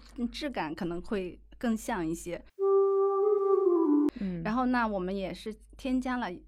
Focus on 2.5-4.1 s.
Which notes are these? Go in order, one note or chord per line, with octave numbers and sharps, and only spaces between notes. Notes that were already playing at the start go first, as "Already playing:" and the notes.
G4
G#4
G4
F#4
F4
E4
D4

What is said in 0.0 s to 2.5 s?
嗯质感可能会更像一些。